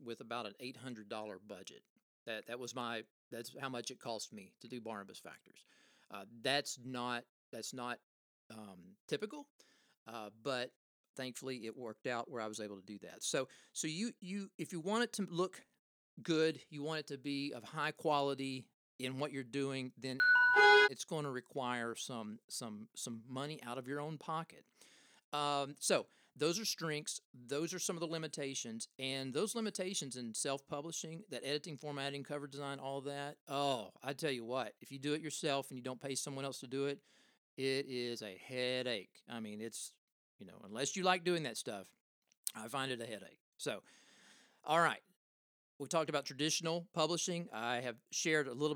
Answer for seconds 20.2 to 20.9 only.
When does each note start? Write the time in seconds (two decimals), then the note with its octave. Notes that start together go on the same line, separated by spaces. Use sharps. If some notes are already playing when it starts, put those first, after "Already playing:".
Already playing: F#6
20.35 B5
20.58 G#4 F#6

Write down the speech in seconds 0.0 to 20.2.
with about an eight hundred dollar budget. That that was my that's how much it cost me to do Barnabas Factors. Uh, that's not that's not um, typical, uh, but thankfully it worked out where I was able to do that. So so you you if you want it to look good, you want it to be of high quality, in what you're doing, then